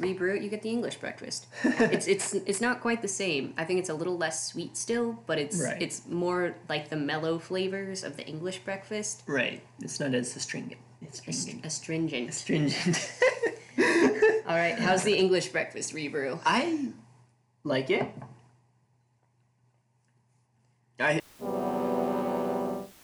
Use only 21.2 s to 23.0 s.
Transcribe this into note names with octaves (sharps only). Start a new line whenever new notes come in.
E2 C3 F#3 G3 B3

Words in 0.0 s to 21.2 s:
rebrew it, you get the English breakfast. it's it's it's not quite the same. I think it's a little less sweet still, but it's Right. it's more like the mellow flavors of the English breakfast. right, it's not as astringent. It's astringent. astringent. Astringent. All right, how's the English breakfast rebrew? I like it. I,